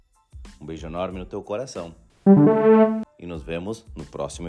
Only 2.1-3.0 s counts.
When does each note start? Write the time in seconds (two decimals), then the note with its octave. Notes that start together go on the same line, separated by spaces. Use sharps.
2.26 G3
2.36 D3
2.47 A3